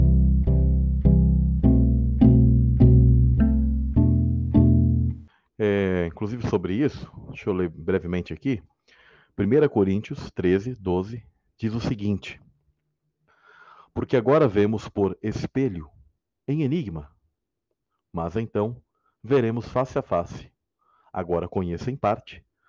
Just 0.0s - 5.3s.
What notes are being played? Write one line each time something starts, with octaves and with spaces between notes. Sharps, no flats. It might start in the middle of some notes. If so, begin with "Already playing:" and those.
Already playing: C2 C3 E3 G3
C2 C3 E3 G3
C2 C3 E3 G3
C2 B2 A3 C4
C2 B2 A3 C4
C2 B2 A3 C4
C2 B2 A3 C4
E2 B2 A3 D4
E2 B2 A3 D4